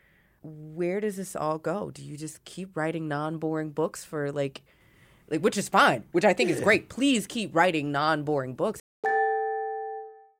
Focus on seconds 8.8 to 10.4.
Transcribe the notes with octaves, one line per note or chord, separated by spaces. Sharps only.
A4 G5 A6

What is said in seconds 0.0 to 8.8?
where does this all go? Do you just keep writing non-boring books for like like which is fine, which I think is great. Please keep writing non-boring books.